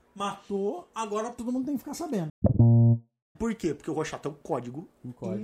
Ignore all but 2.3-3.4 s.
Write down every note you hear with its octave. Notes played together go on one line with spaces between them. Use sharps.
G2
C3
G2
A#2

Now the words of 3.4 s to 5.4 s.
Por quê? Porque o Rochá tem um código, código.